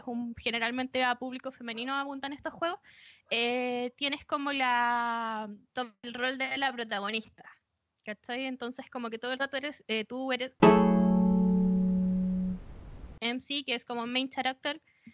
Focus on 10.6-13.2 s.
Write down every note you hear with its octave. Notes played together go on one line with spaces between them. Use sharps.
F#3 A3 E4 G#4 A4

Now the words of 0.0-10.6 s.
un generalmente a público femenino abundan estos juegos, eh, tienes como la el rol de la protagonista. ¿Cachai? Entonces como que todo el rato eres, eh, tú eres